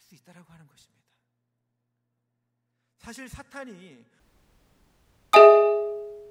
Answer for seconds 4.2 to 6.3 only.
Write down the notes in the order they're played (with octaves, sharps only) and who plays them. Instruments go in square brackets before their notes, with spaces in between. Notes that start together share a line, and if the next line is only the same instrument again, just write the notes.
[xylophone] G#4 D#5 E5 G#5 D#6